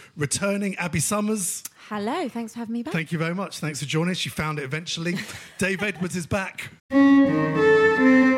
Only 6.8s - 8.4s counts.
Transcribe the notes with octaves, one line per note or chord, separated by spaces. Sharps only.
C#4
D#3
A4
C4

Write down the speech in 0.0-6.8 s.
Returning Abbi Summers. Hello, thanks for having me back. Thank you very much. Thanks for joining us. You found it eventually. Dave Edwards is back.